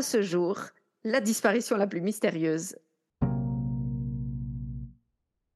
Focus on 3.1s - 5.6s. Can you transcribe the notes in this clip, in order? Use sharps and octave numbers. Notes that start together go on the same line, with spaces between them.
A#1 C3 F#3 A#3